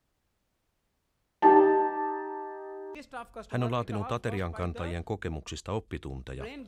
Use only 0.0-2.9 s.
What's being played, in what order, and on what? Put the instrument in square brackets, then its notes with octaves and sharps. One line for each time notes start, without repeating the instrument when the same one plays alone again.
[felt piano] D#4 G4 A5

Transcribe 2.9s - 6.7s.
Hän on laatinut aterian kantajien kokemuksista oppitunteja,